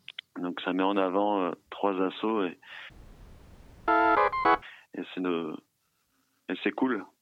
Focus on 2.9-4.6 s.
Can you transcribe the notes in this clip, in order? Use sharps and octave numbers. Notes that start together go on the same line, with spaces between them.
E4 A4 F5
G#4 B4 C5 D5
C6
E4 G#4 B4 F#5 C#6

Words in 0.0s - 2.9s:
donc ça met en avant trois assos et,